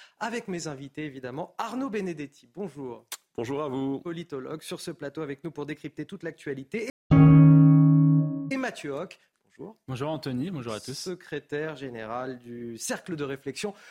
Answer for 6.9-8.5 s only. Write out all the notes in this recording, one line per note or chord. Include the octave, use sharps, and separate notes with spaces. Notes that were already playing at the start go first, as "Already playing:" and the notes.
D#3 C#4